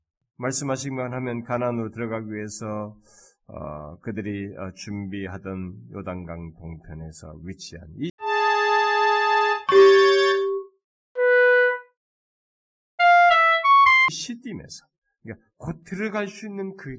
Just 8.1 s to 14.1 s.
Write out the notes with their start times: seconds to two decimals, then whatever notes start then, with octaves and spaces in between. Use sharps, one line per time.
8.21 G#4 A5
9.69 G4 C#5 C#6 G6 A6
11.18 B4
13.00 F5
13.31 E5
13.64 C#6
13.86 C6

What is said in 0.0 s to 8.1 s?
말씀하시기만 하면 가난으로 들어가기 위해서 어, 그들이 어, 준비하던 요단강 동편에서 위치한 이